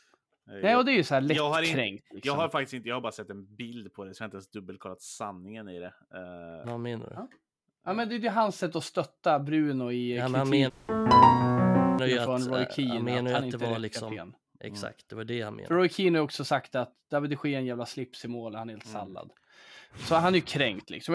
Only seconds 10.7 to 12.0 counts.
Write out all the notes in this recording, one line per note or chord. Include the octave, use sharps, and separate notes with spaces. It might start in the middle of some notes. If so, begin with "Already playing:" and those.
A3
B2
B5
B2 A#5
B2
F#3
C4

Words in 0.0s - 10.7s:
Eh, Nej, och det är ju så här jag har in- lättkränkt. Liksom. Jag har faktiskt inte, jag har bara sett en bild på det så jag har inte ens dubbelkollat sanningen i det. Eh, Vad menar du? Ja. Ja men det är ju hans sätt att stötta Bruno i Ja, men han kritiken